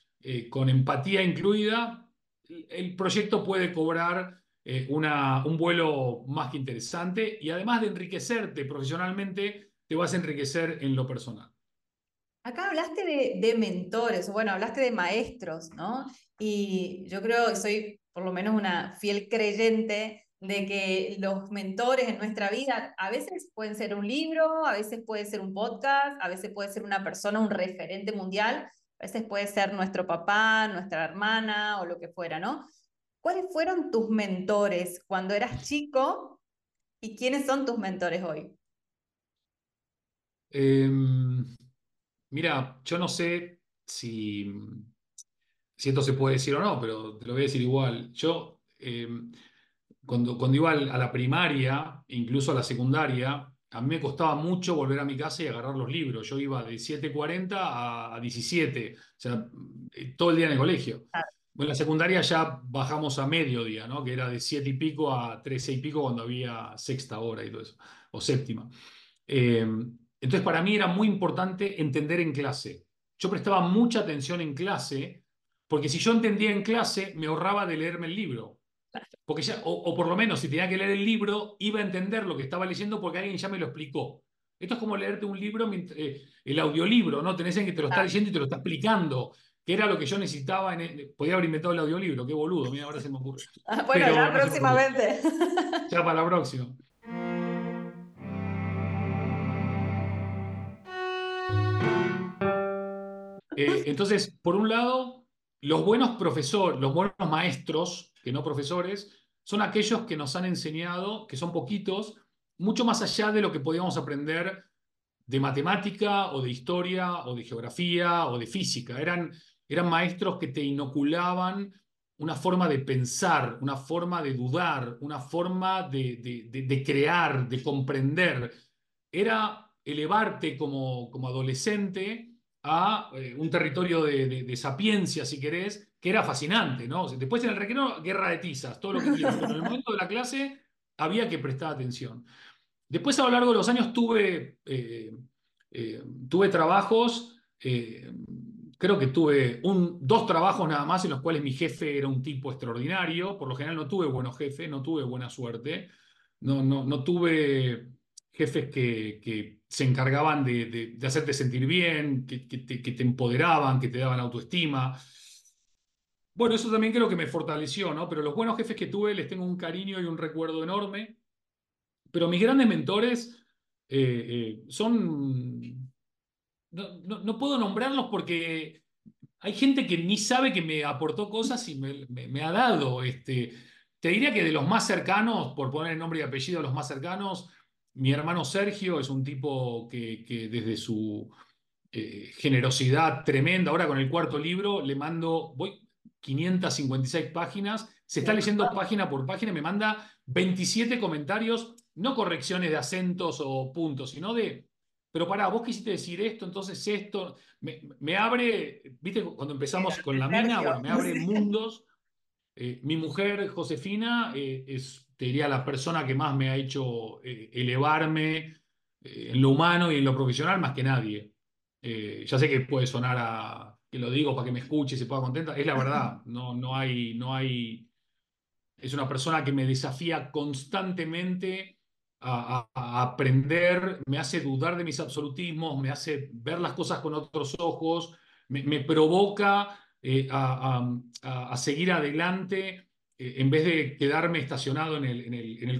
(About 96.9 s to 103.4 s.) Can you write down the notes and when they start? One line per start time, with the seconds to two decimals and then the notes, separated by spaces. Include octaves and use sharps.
97.05 F3 A#3
98.17 G2 C3 E3 G3 A3
100.88 F#4
101.49 G#2
101.80 A#2 D3 F#3 A3
102.41 G3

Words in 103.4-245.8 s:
Eh, entonces, por un lado, los buenos profesores, los buenos maestros, que no profesores, son aquellos que nos han enseñado, que son poquitos, mucho más allá de lo que podíamos aprender de matemática o de historia o de geografía o de física. Eran, eran maestros que te inoculaban una forma de pensar, una forma de dudar, una forma de, de- de- crear, de comprender. Era elevarte como, como adolescente a eh, un territorio de, sapiencia, si querés, que era fascinante, ¿no? O después en el recreo, guerra de tizas, todo lo que quieras, en el momento de la clase había que prestar atención. Después, a lo largo de los años, tuve, eh, eh, tuve trabajos, eh, creo que tuve un, dos trabajos nada más en los cuales mi jefe era un tipo extraordinario. Por lo general no tuve buenos jefes, no tuve buena suerte, no, no, no tuve jefes que, que se encargaban de, de- hacerte sentir bien, que, que te, que te empoderaban, que te daban autoestima. Bueno, eso también creo que me fortaleció, ¿no? Pero los buenos jefes que tuve les tengo un cariño y un recuerdo enorme. Pero mis grandes mentores eh, eh, son... No, no- no puedo nombrarlos porque hay gente que ni sabe que me aportó cosas y me, me- me ha dado. Este, te diría que de los más cercanos, por poner el nombre y apellido a los más cercanos, mi hermano Sergio es un tipo que, que desde su eh, generosidad tremenda, ahora con el cuarto libro le mando, voy 556 páginas, se está leyendo página por página y me manda 27 comentarios, no correcciones de acentos o puntos, sino de, pero pará, vos quisiste decir esto, entonces esto, me, me abre, viste, cuando empezamos con la mina, bueno, me abre mundos. Eh, mi mujer, Josefina, eh, es, te diría, la persona que más me ha hecho eh, elevarme en lo humano y en lo profesional más que nadie. Ya sé que puede sonar a que lo digo para que me escuche y se pueda contenta, es la verdad, no, no hay, no hay es una persona que me desafía constantemente a, aprender, me hace dudar de mis absolutismos, me hace ver las cosas con otros ojos, me, me provoca eh, a, a- seguir adelante eh, en vez de quedarme estacionado en el, en el, en el